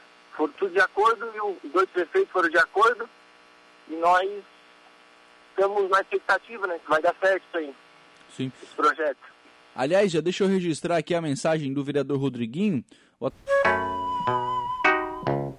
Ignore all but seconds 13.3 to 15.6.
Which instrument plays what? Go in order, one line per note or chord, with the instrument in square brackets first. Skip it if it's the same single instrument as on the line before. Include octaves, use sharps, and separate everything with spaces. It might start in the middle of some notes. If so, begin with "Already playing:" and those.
[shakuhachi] C#5
[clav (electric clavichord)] F#2 A3 C#4 [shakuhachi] B5
[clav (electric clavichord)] B2
D#4 F#4 G4
C#2